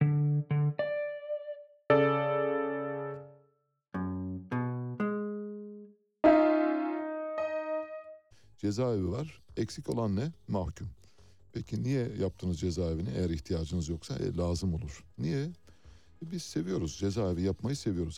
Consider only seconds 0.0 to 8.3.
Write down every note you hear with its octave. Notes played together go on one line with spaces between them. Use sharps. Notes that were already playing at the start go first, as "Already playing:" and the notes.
D3
D3
D5
C#3 A4 D5
F#2
B2
G#3
C#4 D#4 F4 E5
D#5